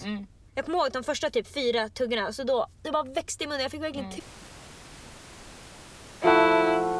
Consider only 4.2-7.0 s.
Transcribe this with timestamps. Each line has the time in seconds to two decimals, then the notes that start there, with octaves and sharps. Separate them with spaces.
6.24 F3 A3 E4 F#5